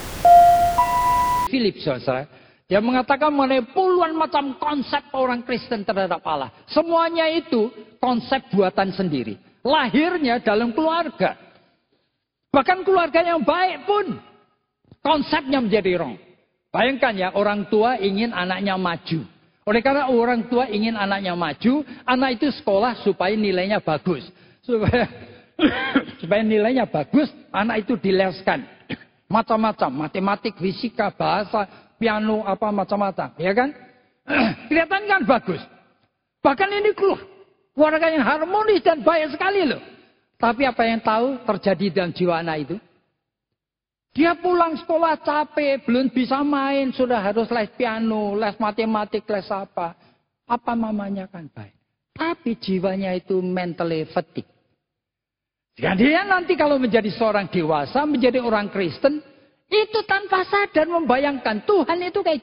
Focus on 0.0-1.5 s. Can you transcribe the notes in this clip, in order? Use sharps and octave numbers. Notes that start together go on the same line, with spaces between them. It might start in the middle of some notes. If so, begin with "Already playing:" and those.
F5
B5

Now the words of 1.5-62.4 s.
Phillips, saudara. Dia mengatakan mengenai puluhan macam konsep orang Kristen terhadap Allah. Semuanya itu konsep buatan sendiri. Lahirnya dalam keluarga. Bahkan keluarga yang baik pun konsepnya menjadi wrong. Bayangkan ya, orang tua ingin anaknya maju. Oleh karena orang tua ingin anaknya maju, anak itu sekolah supaya nilainya bagus. Supaya supaya nilainya bagus, anak itu dileskan. Macam-macam, matematik, fisika, bahasa, piano, apa macam-macam. Ya kan? Kelihatan kan bagus. Bahkan ini keluar. Keluarga yang harmonis dan baik sekali loh. Tapi apa yang tahu terjadi dalam jiwa anak itu? Dia pulang sekolah capek, belum bisa main, sudah harus les piano, les matematik, les apa. Apa mamanya kan baik. Tapi jiwanya itu mentally fatigue. Jadi dia nanti kalau menjadi seorang dewasa, menjadi orang Kristen, itu tanpa sadar membayangkan Tuhan itu kayak